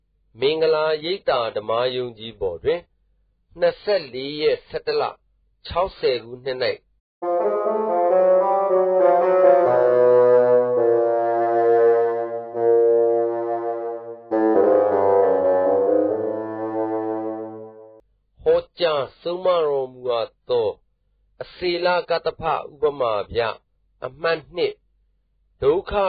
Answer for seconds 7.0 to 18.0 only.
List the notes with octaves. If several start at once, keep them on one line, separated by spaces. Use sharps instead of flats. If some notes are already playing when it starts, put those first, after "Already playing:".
F3
A3
G#3
A3
F3
F#3
G3
F#3
F3
F#3
F3
B2
A#2
A#2
A2
G2
G#2
G2
F#2
F#2
G2
G#2
A2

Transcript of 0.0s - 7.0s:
မင်္ဂလာရိပ်သာဓမ္မယုံကြည်ပေါ်တွင် 24ရက်17လ 60ခုနှစ်၌